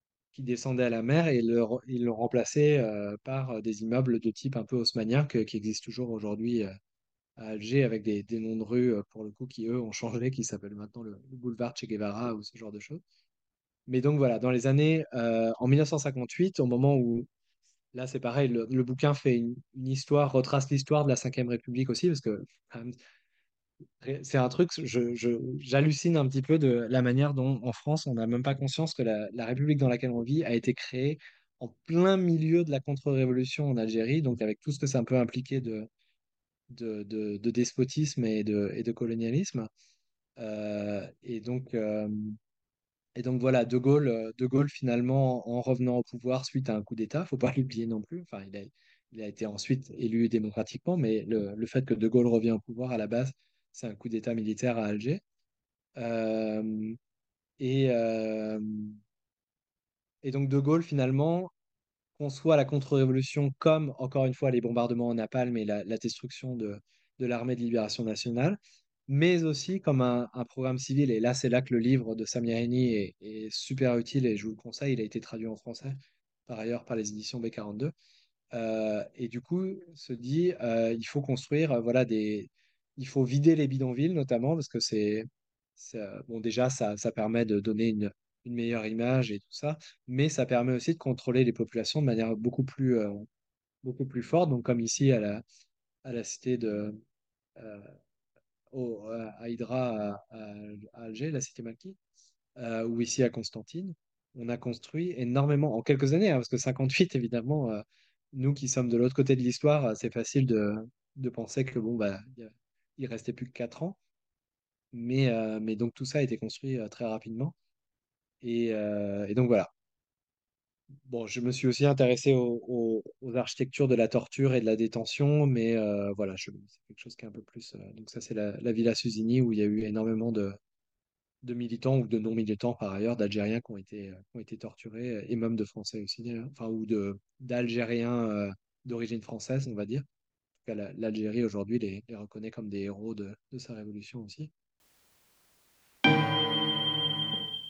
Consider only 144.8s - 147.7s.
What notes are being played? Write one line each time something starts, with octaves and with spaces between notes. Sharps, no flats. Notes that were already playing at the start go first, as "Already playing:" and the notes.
A2 D3 D#3 G5 G7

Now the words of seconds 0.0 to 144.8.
à la mer et ils l'ont remplacé euh, par des immeubles de type un peu haussmannien qui existent toujours aujourd'hui euh, à Alger avec des, des noms de rues euh, pour le coup qui eux ont changé, qui s'appellent maintenant le, le boulevard Che Guevara ou ce genre de choses. Mais donc voilà, dans les années, euh, en 1958, au moment où là, c'est pareil, le, bouquin fait une, histoire, retrace l'histoire de la Ve République aussi, parce que c'est un truc, j'hallucine un petit peu de la manière dont, en France, on n'a même pas conscience que la, la République dans laquelle on vit a été créée en plein milieu de la contre-révolution en Algérie, donc avec tout ce que ça peut impliquer de, de, de, de despotisme et de, et de colonialisme. Euh, et donc, euh, et donc voilà, De Gaulle, euh, De Gaulle finalement, en revenant au pouvoir suite à un coup d'État, faut pas l'oublier non plus. Enfin, il a, il été ensuite élu démocratiquement, mais le, fait que De Gaulle revient au pouvoir à la base, c'est un coup d'État militaire à Alger. Euh, et, euh, et donc De Gaulle finalement conçoit la contre-révolution comme, encore une fois, les bombardements en napalm et la, destruction de, de l'armée de libération nationale, mais aussi comme un, programme civil. Et là, c'est là que le livre de Samirini est, est super utile et je vous le conseille. Il a été traduit en français, par ailleurs, par les éditions B42. Euh, et du coup, se dit, euh, il faut construire, euh, voilà, des... il faut vider les bidonvilles, notamment, parce que c'est, bon, déjà, ça, ça permet de donner une, meilleure image et tout ça, mais ça permet aussi de contrôler les populations de manière beaucoup plus, beaucoup plus forte. Donc, comme ici à la, à la cité de, au- à Hydra, à, Alger, la cité Malki, euh, ou ici à Constantine, on a construit énormément, en quelques années, hein, parce que 58, évidemment, euh, nous qui sommes de l'autre côté de l'histoire, euh, c'est facile de, de penser que bon, bah, il restait plus que 4 ans. Mais, mais donc tout ça a été construit très rapidement. Et, et donc voilà. Bon, je me suis aussi intéressé aux, architectures de la torture et de la détention, mais euh, voilà, c'est quelque chose qui est un peu plus. euh, donc ça, c'est la, la Villa Susini où il y a eu énormément de, militants ou de non-militants par ailleurs, d'Algériens qui ont été, euh, torturés, et même de Français aussi, enfin, ou d'Algériens d'origine française, on va dire. En tout cas, la- l'Algérie aujourd'hui les, reconnaît comme des héros de, sa révolution aussi.